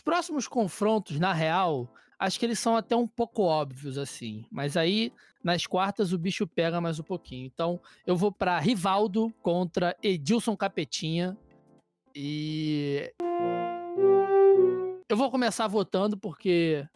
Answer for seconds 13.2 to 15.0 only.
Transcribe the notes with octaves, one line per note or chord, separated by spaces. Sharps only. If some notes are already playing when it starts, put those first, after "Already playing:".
Already playing: F4
A#2 F3
B2 G3 G4
B2 F#3 F#4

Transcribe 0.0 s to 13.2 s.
próximos confrontos, na real, acho que eles são até um pouco óbvios, assim. Mas aí, nas quartas, o bicho pega mais um pouquinho. Então, eu vou para Rivaldo contra Edilson Capetinha. E